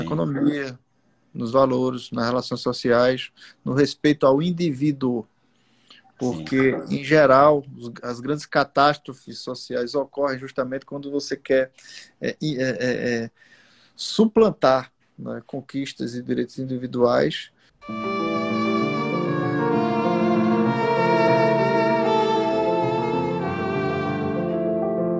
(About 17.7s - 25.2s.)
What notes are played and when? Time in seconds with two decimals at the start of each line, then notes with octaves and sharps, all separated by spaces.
17.88 A2 D5
18.04 G3
18.19 E3
18.35 A2
18.50 A2
18.65 G3
18.81 D3
18.97 A#3
19.12 F3
19.27 D3 C#5
19.43 D3
19.59 A#3
19.73 A2 F4
19.89 A#3
20.04 F3
20.20 A2
20.36 A2
20.51 A#3
20.66 C#3 A#4
20.82 A3
20.96 F3
21.12 E4
21.27 C#3
21.43 A3
21.58 G3 A#4
21.74 E4
21.89 A#3
22.05 G4 A4
22.20 G3
22.35 E4
22.51 F2 A4
22.66 F3
22.82 C#3
22.97 A#3
23.13 F2
23.28 F3
23.43 G2 G4
23.59 A3
23.74 D3
23.89 G2
24.05 G2
24.20 A3
24.36 F3
24.52 E4
24.67 A3
24.82 G4
24.98 F3